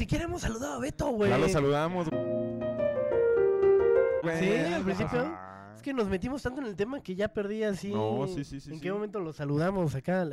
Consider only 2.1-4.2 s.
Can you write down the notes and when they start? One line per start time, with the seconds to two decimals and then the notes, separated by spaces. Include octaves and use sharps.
2.11 A#2 F3 C4 D#5
2.61 D#5
2.79 D5
2.96 C5
3.11 A#4
3.37 G4
3.62 G4
3.79 A#4
3.96 C5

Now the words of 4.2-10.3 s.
güey. Sí, al principio. Ah. Es que nos metimos tanto en el tema que ya perdí así. No, sí, sí, sí, ¿En sí. qué momento lo saludamos acá? al-